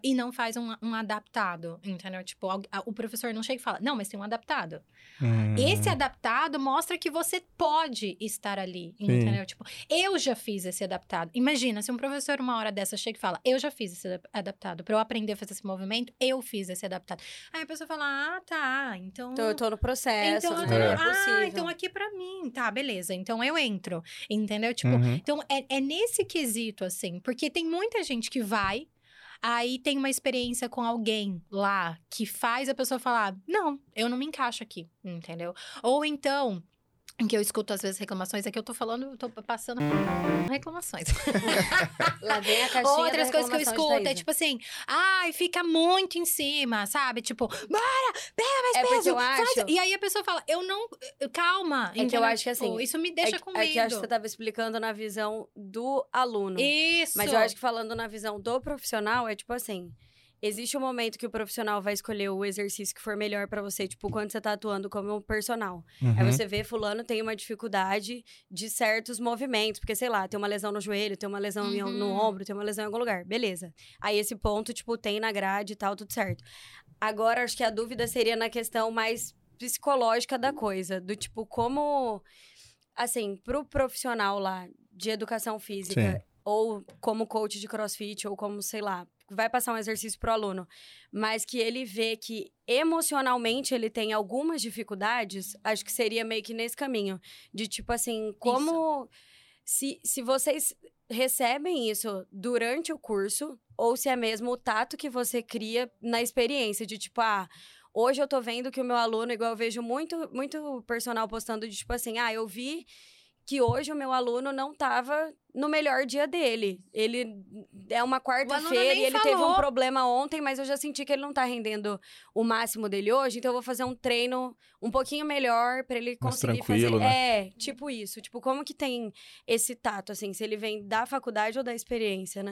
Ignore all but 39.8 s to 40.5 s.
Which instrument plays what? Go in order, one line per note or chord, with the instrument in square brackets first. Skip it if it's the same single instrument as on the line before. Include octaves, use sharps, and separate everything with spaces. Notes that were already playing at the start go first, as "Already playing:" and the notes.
Already playing: [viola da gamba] D3
[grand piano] D#3 G3 D4
[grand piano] D#2 [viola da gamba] F3
[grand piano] D#3 G3 D4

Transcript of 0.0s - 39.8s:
E não faz um, um adaptado, entendeu? Tipo, o professor não chega e fala, não, mas tem um adaptado. Hum. Esse adaptado mostra que você pode estar ali, entendeu? Tipo, eu já fiz esse adaptado. Imagina, se um professor uma hora dessa chega e fala, eu já fiz esse adap- adaptado. Pra eu aprender a fazer esse movimento, eu fiz esse adaptado. Aí a pessoa fala, ah, tá, então... Então eu tô no processo, Então, eu tô- né? É ah, então aqui pra mim, tá, beleza. Então eu entro, entendeu? Tipo, Uhum. então é, é nesse quesito, assim, porque tem muita gente que vai, aí tem uma experiência com alguém lá que faz a pessoa falar: não, eu não me encaixo aqui, entendeu? Ou então. Em Que eu escuto às vezes reclamações, é que eu tô falando, eu tô passando